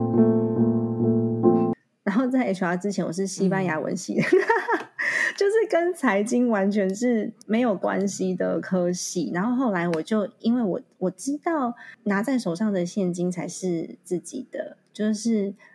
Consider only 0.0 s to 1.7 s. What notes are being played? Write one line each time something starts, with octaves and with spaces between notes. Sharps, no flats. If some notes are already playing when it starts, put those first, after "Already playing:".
Already playing: A#2 A3 C4
A#2 A3
A#2 A3
A#2 A3
A#2 F3 A3 C4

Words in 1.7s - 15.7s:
然后在 HR 之前我是西班牙文系的。嗯就是跟财经完全是没有关系的科系，然后后来我就因为我我知道拿在手上的现金才是自己的，就是